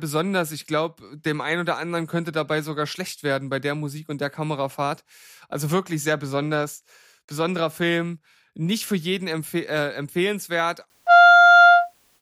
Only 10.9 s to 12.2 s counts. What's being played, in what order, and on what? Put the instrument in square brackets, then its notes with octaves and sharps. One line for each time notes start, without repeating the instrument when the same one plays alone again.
[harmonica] F5